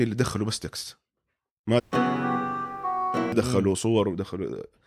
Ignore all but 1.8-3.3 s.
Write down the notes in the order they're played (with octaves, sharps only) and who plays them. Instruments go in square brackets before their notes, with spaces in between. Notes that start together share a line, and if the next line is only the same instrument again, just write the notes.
[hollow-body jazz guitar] F#2 C#3 E3 B3 [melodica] F#4
[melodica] G4
F#4
[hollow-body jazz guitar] B2 F#3 A#3 E4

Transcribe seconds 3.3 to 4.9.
دخلوا صور ودخلوا